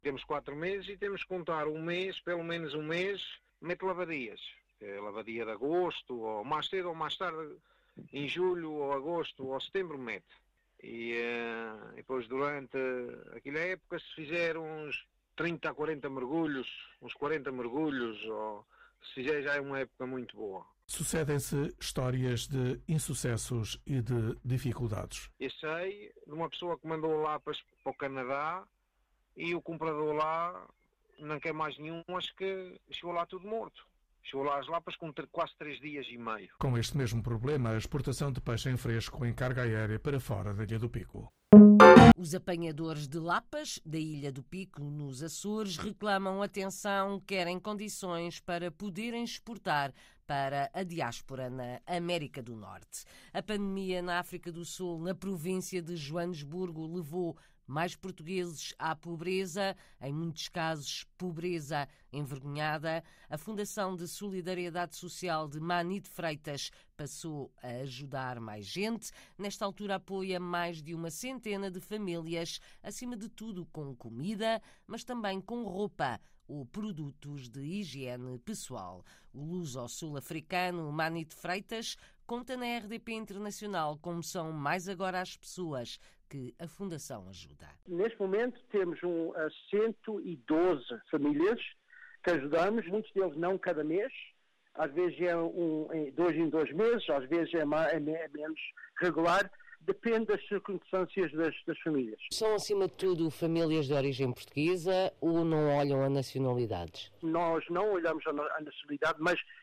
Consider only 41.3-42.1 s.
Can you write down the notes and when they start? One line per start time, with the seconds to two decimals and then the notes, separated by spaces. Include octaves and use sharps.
41.53 G#3
41.80 F#4 A4 C5 D6 F6
41.96 D#2 A2 A#3